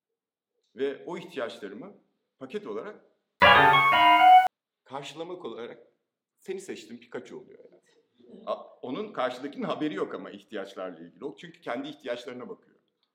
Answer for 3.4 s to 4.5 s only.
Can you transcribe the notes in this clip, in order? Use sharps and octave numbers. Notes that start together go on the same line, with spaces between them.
B4 C#5 D5 F5 G#5
C#3 F4 G4 A4 D#6
C#6
D#4 F5 B5
F#5